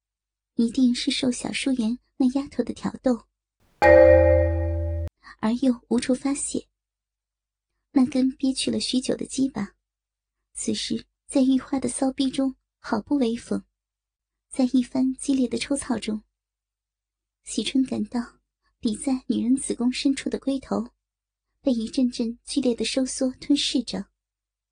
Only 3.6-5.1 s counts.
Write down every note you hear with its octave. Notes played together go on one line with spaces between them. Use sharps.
E2 C5 D5 A#6